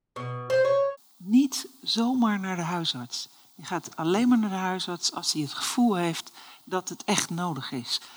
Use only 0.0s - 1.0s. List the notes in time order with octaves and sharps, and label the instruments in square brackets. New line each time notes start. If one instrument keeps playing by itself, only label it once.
[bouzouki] B2
C5
C#5